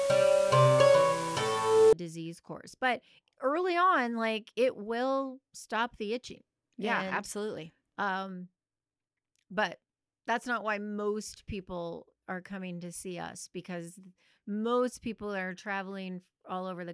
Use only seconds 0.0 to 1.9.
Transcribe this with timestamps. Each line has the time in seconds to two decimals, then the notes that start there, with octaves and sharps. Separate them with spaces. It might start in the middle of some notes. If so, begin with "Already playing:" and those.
Already playing: C#5
0.10 G3
0.52 C3 D5
0.80 C#5
0.94 E3
1.37 A2 A4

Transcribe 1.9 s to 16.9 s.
disease course. But early on like it will stop the itching. Yeah, And- absolutely. Um but that's not why most people are coming to see us because most people are traveling all over the